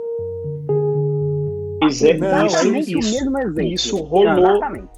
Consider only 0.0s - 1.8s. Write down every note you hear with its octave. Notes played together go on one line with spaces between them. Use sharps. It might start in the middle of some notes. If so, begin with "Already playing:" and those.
Already playing: A#4
F#2
D3
D3 G#4
D3
F#2
F#2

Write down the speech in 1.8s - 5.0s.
Mas é Não, exatamente isso- o mesmo exemplo. isso rolou. Exatamente.